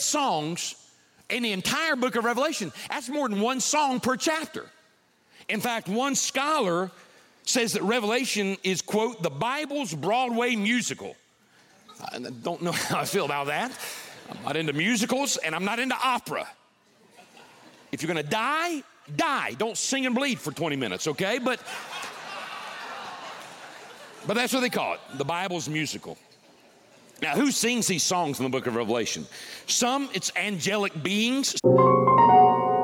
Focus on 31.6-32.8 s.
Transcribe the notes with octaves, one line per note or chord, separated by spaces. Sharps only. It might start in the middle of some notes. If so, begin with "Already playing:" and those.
C3 F#3 C4
C6
C#6
C6
A#5
F#5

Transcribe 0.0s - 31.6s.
songs in the entire book of Revelation. That's more than one song per chapter. In fact, one scholar says that Revelation is, quote, the Bible's Broadway musical. I don't know how I feel about that. I'm not into musicals and I'm not into opera. If you're gonna die, die. Don't sing and bleed for 20 minutes, okay? But but that's what they call it, the Bible's musical. Now, who sings these songs in the book of Revelation? Some, it's angelic beings